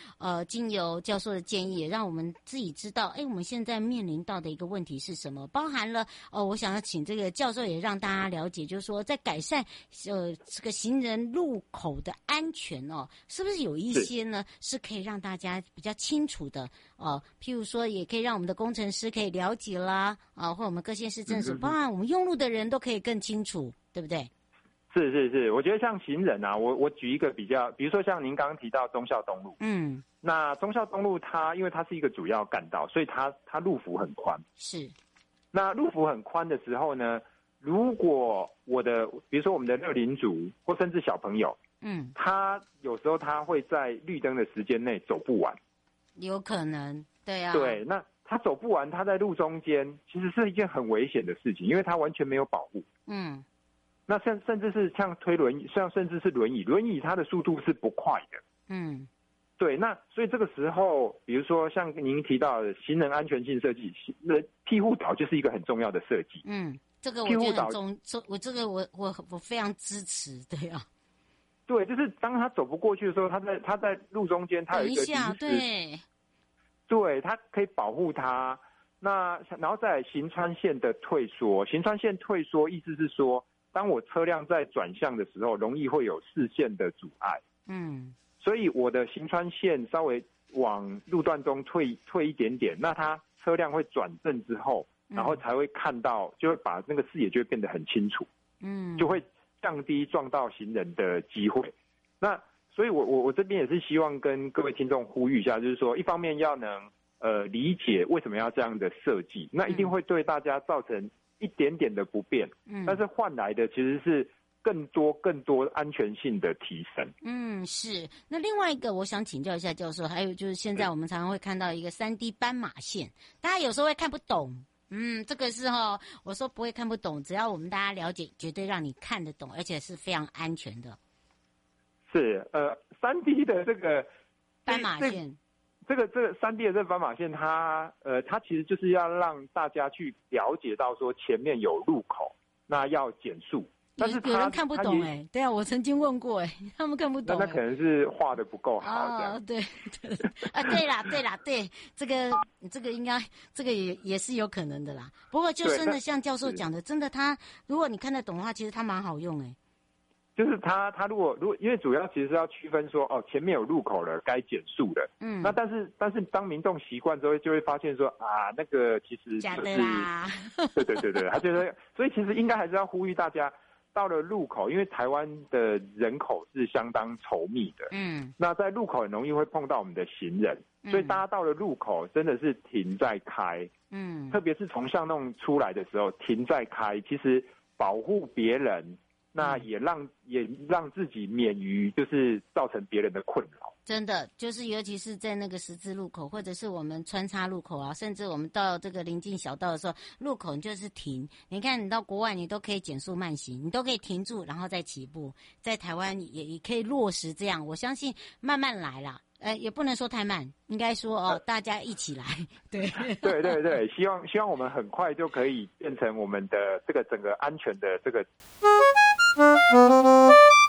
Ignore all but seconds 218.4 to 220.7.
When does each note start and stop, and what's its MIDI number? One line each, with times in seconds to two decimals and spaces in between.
218.64 218.79 68
218.80 218.90 73
218.96 219.11 80
219.19 219.31 89
219.38 219.54 62
219.55 219.71 77
219.72 219.87 59
219.88 220.00 60
220.03 220.28 60
220.29 220.48 74
220.50 220.64 86